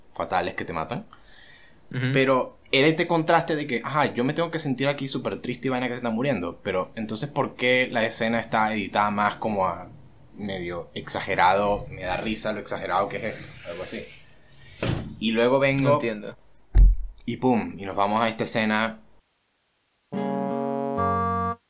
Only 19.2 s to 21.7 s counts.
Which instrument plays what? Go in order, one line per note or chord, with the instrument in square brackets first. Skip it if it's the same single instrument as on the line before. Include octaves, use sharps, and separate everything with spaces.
[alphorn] C#3 [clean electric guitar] G3 A#3 G#4
[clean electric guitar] A#3
[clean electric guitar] F#2 [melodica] A#3